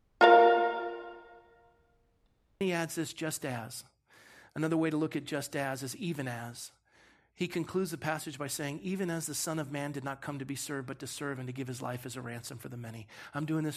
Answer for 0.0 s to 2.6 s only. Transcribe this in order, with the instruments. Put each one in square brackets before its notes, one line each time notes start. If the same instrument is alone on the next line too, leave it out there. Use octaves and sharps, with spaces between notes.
[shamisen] F4 A#4 F5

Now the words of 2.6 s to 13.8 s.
he adds this just as. Another way to look at just as is even as. He concludes the passage by saying, Even as the Son of Man did not come to be served, but to serve and to give his life as a ransom for the many. I'm doing this